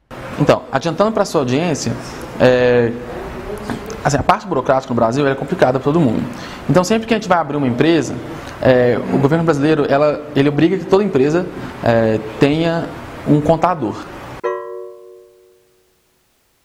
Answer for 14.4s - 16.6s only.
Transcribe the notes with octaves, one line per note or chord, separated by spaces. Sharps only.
F#4 A#4 D5 F5 C6 C#6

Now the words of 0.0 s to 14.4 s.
Então, adiantando para a sua audiência, é, assim, a parte burocrática no Brasil é complicada para todo mundo. Então, sempre que a gente vai abrir uma empresa, é, o governo brasileiro ela, ele obriga que toda empresa é, tenha um contador.